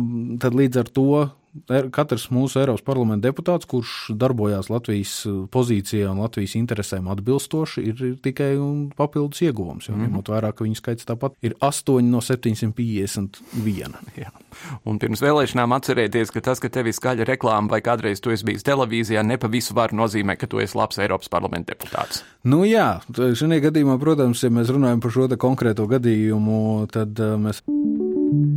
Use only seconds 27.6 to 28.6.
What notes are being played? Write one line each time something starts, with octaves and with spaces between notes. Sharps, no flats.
D4
A3
F#4
D4
D3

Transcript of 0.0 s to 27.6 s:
tad līdz ar to katrs mūsu Eiropas parlamenta deputāts, kurš darbojās Latvijas uh, pozīcijā un Latvijas interesēm atbilstoši, ir tikai papildus ieguvums. Jo mm -hmm. ņemot vērā, ka viņu skaits tāpat ir 8 no 751. Jā. Un pirms vēlēšanām atcerieties, ka tas, ka tev ir skaļa reklāma vai kādreiz tu esi bijis televīzijā, ne pa visu var nozīmē, ka tu esi labs Eiropas parlamenta deputāts. Nu jā, šajā gadījumā, protams, ja mēs runājam par šo konkrēto gadījumu, tad uh, mēs